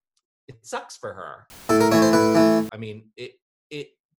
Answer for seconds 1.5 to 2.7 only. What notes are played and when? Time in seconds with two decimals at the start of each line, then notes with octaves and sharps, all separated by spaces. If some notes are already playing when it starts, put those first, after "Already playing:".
1.69 A2 A4
1.81 A#4
1.92 E3 A3 C#5
2.02 C5
2.13 A2 B4
2.35 E3 A3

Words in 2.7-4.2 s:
I mean it it